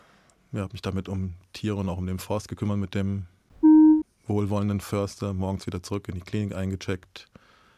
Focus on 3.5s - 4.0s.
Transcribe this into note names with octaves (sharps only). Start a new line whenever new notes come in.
D#4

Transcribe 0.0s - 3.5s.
ja, habe mich damit um Tiere und auch um den Forst gekümmert mit dem